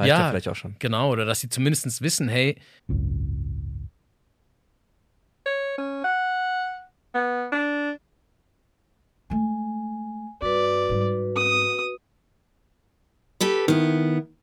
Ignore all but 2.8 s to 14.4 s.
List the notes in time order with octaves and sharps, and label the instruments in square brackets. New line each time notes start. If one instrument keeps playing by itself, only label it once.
[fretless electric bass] G#1 C#2 F#2
[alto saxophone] C#5
C#4
F#5
B3
D4
[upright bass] G#3 A3 [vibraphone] G#5
[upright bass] G2 [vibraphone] F#4 B4 [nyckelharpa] D5
[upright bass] G#2 G3
[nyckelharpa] D#6
[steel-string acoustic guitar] G4 A4 B4
[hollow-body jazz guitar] D#3 [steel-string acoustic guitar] B3 E4